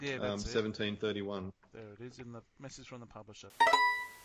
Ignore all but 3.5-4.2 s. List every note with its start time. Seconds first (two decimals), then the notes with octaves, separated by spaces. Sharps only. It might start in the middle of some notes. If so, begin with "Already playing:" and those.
3.60 A#5
3.67 E5
3.73 B5